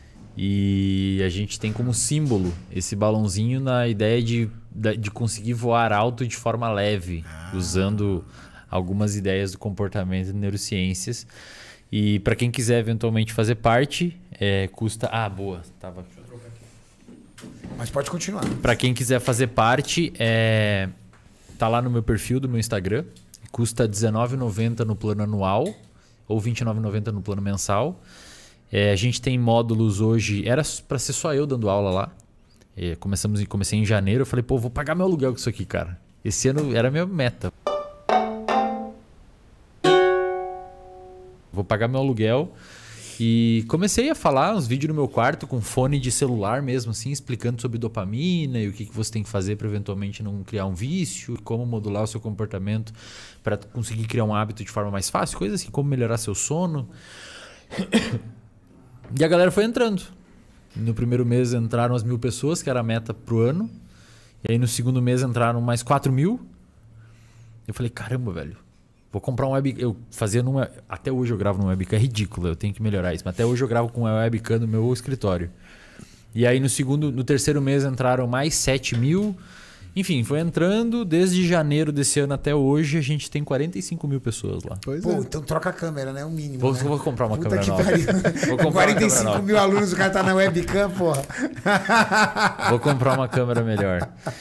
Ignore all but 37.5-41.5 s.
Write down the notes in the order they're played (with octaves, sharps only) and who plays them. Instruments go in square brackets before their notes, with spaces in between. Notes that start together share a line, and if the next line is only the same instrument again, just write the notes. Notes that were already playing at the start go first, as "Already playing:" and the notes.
[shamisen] D5
A3 F#5
A3 A#3 C4
[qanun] F#4 C#5 F#5 G5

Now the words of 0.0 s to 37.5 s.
e a gente tem como símbolo esse balãozinho na ideia de, de conseguir voar alto de forma leve, usando algumas ideias do comportamento e neurociências. E para quem quiser eventualmente fazer parte, é, custa. Ah, boa, tava Mas pode continuar. Pra quem quiser fazer parte, é... tá lá no meu perfil do meu Instagram. Custa R$19,90 no plano anual ou R$29,90 no plano mensal. É, a gente tem módulos hoje. Era pra ser só eu dando aula lá. É, começamos comecei em janeiro. Eu falei, pô, vou pagar meu aluguel com isso aqui, cara. Esse ano era a minha meta.